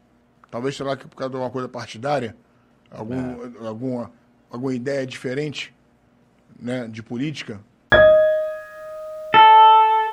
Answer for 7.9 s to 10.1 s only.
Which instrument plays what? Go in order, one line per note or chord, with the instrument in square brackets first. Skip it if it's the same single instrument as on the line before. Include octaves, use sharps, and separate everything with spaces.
[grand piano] D#5 G#6
[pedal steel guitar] A4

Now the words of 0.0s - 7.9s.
talvez, sei lá, que por causa de alguma coisa partidária, algum, alguma, alguma ideia diferente né, de política,